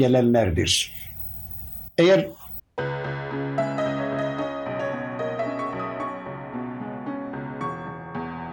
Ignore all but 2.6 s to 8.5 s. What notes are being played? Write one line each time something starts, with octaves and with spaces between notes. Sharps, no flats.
C#2 B4
C#2
C#3
G#3 E5
D#5
C#2
C#5
C#2
D#5
C#4 D#5
B1
C#5
B2
A#3 D#5
E5
C#4
C#6
B1
D#6
C#4 C#6
C#2
B2
G#3
C#4
C#2
E1 C#6
E1
E2